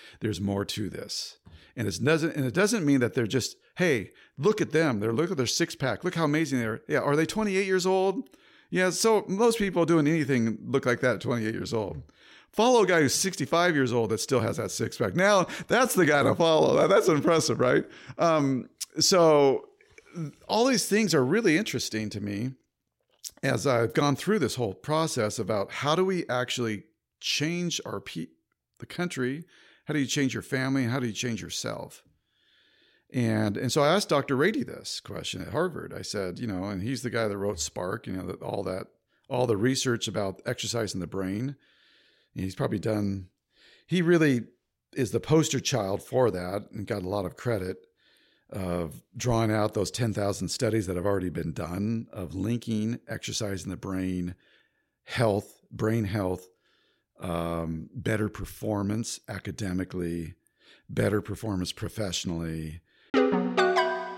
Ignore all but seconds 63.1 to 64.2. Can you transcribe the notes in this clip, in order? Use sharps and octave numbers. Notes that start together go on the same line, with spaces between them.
C4 G4 G#4 B4
F#3 B3
F#4 D#5 F5 G5 D6 F#6
E5 F#5 B5 G6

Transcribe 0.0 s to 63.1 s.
there's more to this, and it doesn't and it doesn't mean that they're just hey look at them, they're look at their six pack, look how amazing they are. Yeah, are they 28 years old? Yeah, so most people doing anything look like that at 28 years old. Follow a guy who's 65 years old that still has that six pack. Now that's the guy to follow. That's impressive, right? Um, so all these things are really interesting to me as I've gone through this whole process about how do we actually change our pe- the country? How do you change your family? How do you change yourself? And and so I asked Dr. Ratey this question at Harvard. I said, you know, and he's the guy that wrote Spark, you know, all that all the research about exercise in the brain. And he's probably done he really is the poster child for that and got a lot of credit of drawing out those 10,000 studies that have already been done of linking exercise in the brain, health, brain health, um, better performance academically, better performance professionally,